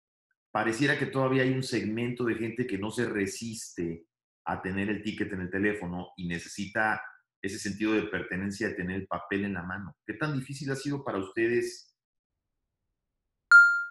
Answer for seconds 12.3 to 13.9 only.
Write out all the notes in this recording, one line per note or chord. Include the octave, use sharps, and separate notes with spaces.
F6